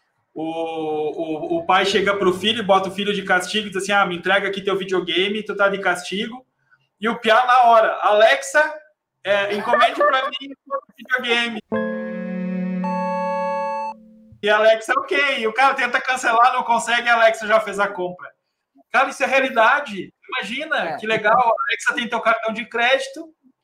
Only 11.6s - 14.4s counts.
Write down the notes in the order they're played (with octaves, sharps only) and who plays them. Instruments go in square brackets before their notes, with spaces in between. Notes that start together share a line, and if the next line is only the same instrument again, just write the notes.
[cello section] F#3 [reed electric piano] A3 C5 G#6
[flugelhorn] C#5 [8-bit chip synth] A5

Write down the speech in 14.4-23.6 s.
E Alexa, ok. E o cara tenta cancelar, não consegue, a Alexa já fez a compra. Cara, isso é realidade. Imagina, é. que legal. A Alexa tem teu cartão de crédito,